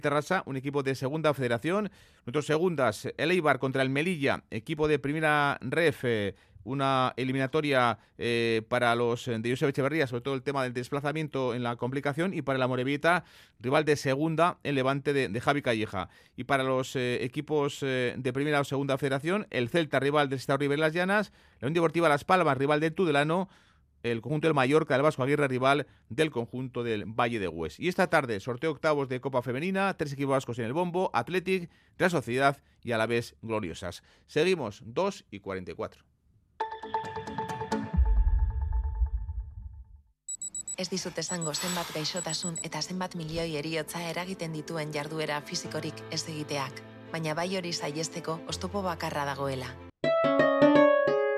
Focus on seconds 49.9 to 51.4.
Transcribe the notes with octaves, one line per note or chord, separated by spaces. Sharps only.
E5
C#4
D#5
D4
C#5
G#4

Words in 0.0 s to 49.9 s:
Terrassa, un equipo de segunda federación. Nuestros segundas, el Eibar contra el Melilla, equipo de primera ref eh, una eliminatoria eh, para los eh, de Josep Echeverría, sobre todo el tema del desplazamiento en la complicación, y para la Morevieta, rival de segunda, el Levante de, Javi Calleja. Y para los equipos de primera o segunda federación, el Celta, rival del Estado River Las Llanas, la Unión Deportiva Las Palmas, rival del Tudelano, el conjunto del Mallorca, el Vasco Aguirre, rival del conjunto del Valle de Hues. Y esta tarde, sorteo octavos de Copa Femenina, tres equipos vascos en el bombo, Athletic, Real Sociedad y a la vez Gloriosas. Seguimos, 2 y 44. Ez dizut esango zenbat gaixotasun eta zenbat milioi eriotza eragiten dituen jarduera fisikorik ez egiteak, baina bai hori saiesteko oztopo bakarra dagoela.